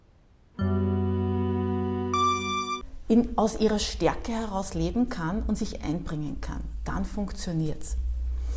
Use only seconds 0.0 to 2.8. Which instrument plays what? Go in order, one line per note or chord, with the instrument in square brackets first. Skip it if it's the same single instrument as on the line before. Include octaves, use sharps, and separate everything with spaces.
[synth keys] F#2 G3 [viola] B3 F#4
[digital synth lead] D6